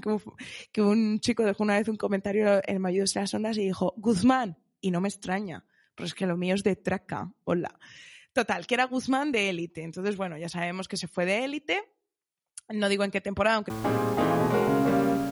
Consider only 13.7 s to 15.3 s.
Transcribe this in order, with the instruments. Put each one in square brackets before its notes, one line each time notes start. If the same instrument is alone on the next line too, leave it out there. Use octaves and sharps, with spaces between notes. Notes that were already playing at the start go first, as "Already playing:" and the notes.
Already playing: [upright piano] A2
[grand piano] A#2 G3 C4 D#4 G#4
[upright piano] A#2 [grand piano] E3 A3 C4 D#4 G#4
[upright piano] A#2
B2
[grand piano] G#3 C#4 F#4 A#4
[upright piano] C#3
[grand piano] G3 A#3 C#4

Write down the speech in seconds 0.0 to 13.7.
que, que un chico dejó una vez un comentario en Mayo de las Ondas y dijo Guzmán. Y no me extraña, pero es que lo mío es de traca. Hola. Total, que era Guzmán de élite. Entonces, bueno, ya sabemos que se fue de élite no digo en qué temporada, aunque